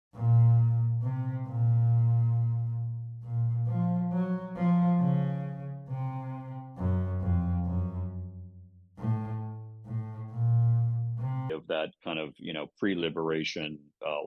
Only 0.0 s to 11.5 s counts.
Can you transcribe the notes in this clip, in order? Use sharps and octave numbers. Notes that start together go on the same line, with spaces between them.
A#2
C3
A#2
A#2
F3
F#3
F3
C#3
C3
F#2
F2
F#2
A2
A2
A#2
C3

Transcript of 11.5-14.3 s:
of that kind of you know pre-liberation uh,